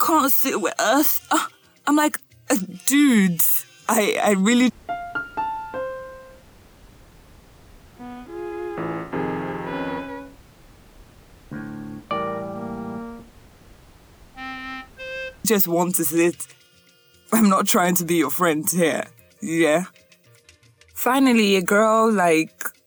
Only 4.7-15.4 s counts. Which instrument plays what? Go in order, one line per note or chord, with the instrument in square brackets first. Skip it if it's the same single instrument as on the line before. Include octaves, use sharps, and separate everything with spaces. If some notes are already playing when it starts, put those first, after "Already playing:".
[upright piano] F5
F6
A5
C5
[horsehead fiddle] B3
F4 G#4
[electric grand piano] A1 E3
[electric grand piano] F2 C3 D#3 [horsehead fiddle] G#4
[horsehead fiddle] C#4 B4
[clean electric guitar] D2 A2
[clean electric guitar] A2 E3 G3 [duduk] A#4 [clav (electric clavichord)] D5
[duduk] A#3
[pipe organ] C4
C5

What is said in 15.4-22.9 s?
just want to sit. I'm not trying to be your friend here. Yeah." Finally, a girl like